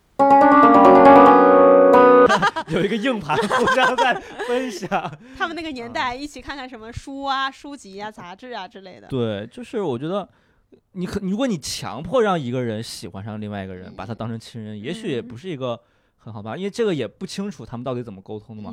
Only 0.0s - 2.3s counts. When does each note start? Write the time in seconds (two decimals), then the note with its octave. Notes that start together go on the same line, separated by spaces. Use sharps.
0.19 C#4
0.30 C#4
0.41 D4
0.52 C#4
0.63 A#3
0.74 G3
0.85 F#3
0.95 D4
1.05 C#4
1.16 B3
1.26 C#4
1.93 B3